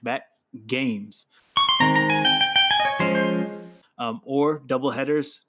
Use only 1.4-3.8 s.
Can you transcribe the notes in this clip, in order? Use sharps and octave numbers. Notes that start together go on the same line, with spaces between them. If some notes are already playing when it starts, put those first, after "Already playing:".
C#6
C6
D#3 G#3 C4 A#5
A#5
G#5
G5
G5
G5
G#5
D#5
C#5
F3 G#3 C#4 C5
C5